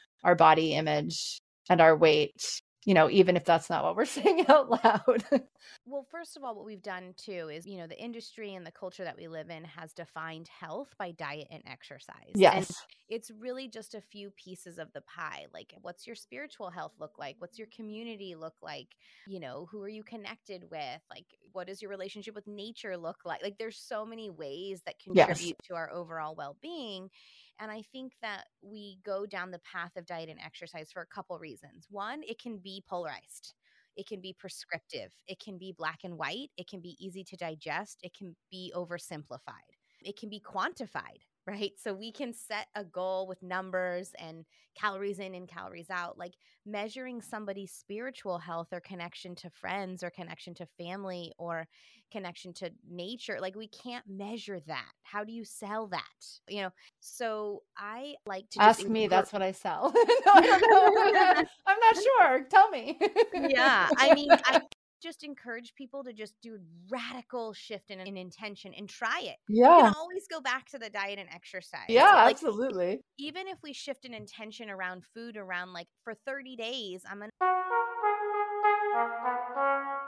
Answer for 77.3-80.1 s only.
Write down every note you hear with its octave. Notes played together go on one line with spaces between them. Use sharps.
F#4
A#4
G#4
G#4
G#4
A#3
B3
C#4